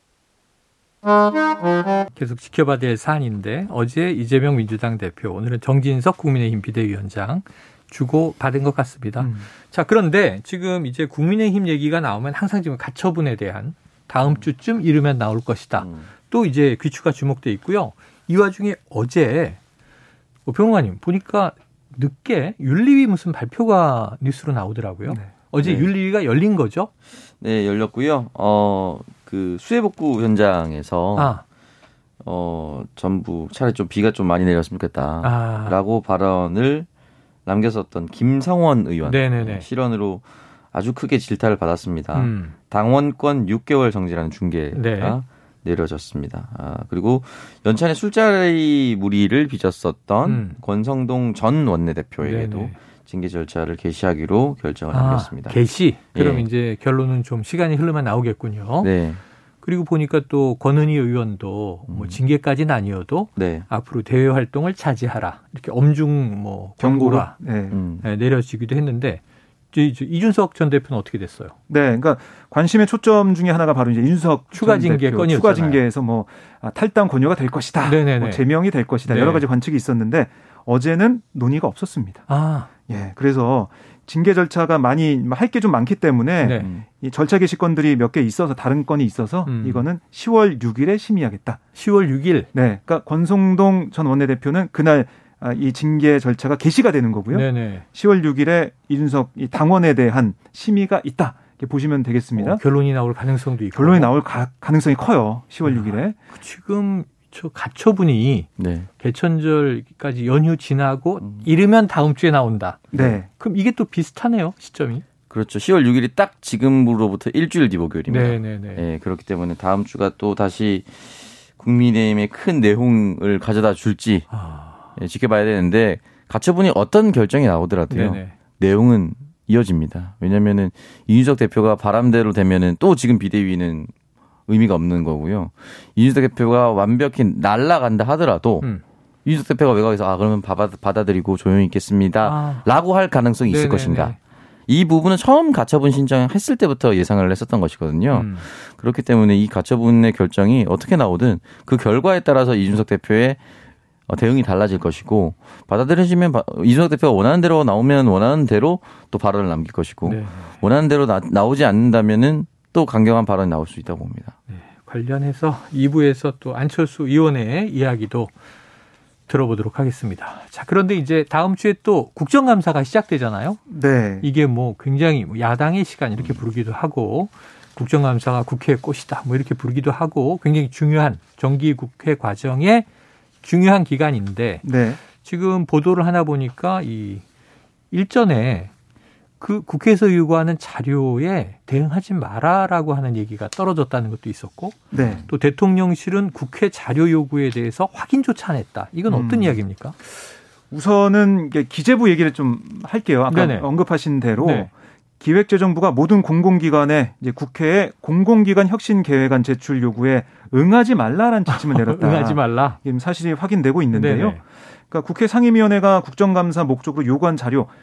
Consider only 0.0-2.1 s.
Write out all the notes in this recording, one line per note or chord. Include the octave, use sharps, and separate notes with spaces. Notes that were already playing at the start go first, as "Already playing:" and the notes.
G#3
D#4
F3
G3